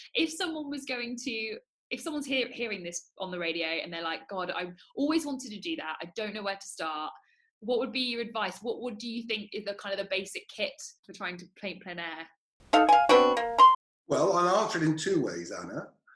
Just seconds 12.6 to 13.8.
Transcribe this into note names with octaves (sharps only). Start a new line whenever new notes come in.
D#4 A4 F5
F5 G#5
B3 C4 D4 F#4
A#3
A#5 C6